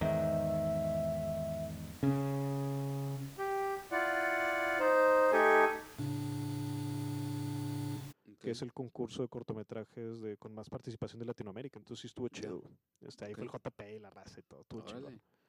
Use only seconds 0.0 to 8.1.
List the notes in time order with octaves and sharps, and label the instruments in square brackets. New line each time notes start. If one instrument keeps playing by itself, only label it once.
[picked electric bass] E2 G#2 D#3 [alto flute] E5
[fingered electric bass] C#3
[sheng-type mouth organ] G4
E4 F4 D5 F#5
D#4 C5
A3 D#4 G4 A4 G#5
[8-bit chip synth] A2 C#3 D4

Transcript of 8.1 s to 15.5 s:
que es el concurso de cortometrajes de, con más participación de Latinoamérica. Entonces sí estuvo chido, Este, ahí fue el JP y la raza y todo, estuvo chido.